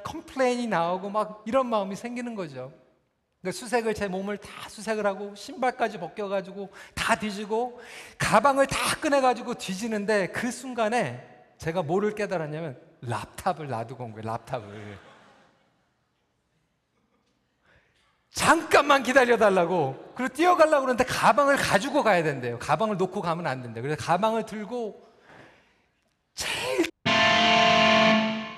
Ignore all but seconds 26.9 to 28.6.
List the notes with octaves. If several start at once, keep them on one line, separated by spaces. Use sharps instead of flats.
A3 F4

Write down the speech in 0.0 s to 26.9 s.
complain이 나오고 막 이런 마음이 생기는 거죠. 그러니까 수색을 제 몸을 다 수색을 하고 신발까지 벗겨가지고 다 뒤지고 가방을 다 꺼내가지고 뒤지는데 그 순간에 제가 뭐를 깨달았냐면 laptop을 놔두고 온 거예요. laptop을. 잠깐만 기다려달라고. 그리고 뛰어가려고 그러는데 가방을 가지고 가야 된대요. 가방을 놓고 가면 안 된대요. 그래서 가방을 들고 제일